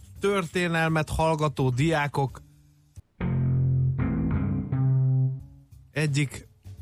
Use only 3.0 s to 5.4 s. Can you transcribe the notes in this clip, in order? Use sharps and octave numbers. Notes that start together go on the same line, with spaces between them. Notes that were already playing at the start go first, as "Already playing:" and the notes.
F1 C3 F3
E1 A1 E3 C4
C#2 G2 C4
C3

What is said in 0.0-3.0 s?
történelmet hallgató diákok